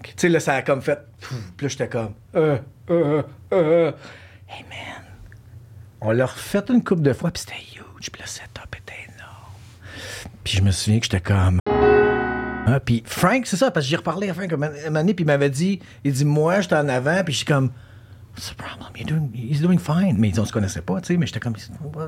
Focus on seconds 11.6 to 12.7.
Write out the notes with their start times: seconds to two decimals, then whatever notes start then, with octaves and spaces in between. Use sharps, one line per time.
11.66 C#2 B2 G#3 G#4
11.82 F#4
11.97 G#4